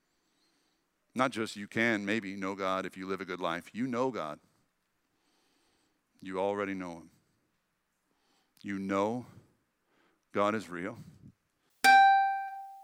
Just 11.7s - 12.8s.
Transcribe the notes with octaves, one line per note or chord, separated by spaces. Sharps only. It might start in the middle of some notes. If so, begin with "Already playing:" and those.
G5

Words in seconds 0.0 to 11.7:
Not just you can maybe know God if you live a good life, you know God. You already know Him. You know God is real.